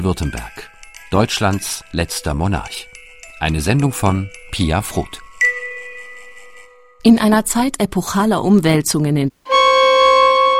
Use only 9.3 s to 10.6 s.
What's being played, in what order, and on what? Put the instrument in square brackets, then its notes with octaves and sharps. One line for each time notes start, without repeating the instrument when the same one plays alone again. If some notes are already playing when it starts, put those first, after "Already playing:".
[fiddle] C5 C#6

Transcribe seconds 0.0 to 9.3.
Württemberg. Deutschlands letzter Monarch. Eine Sendung von Pia Froth. In einer Zeit epochaler Umwälzungen in